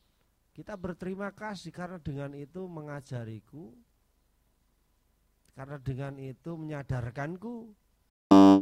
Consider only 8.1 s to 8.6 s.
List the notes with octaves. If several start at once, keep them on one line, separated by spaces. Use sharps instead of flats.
G2